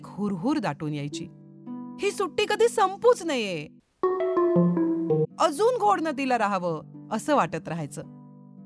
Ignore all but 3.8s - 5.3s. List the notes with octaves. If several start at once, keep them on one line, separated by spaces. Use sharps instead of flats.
F#4
E5
F4
F3
E4
D#3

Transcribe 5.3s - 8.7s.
अजून घोड नदीला राहावं असं वाटत राहायचं.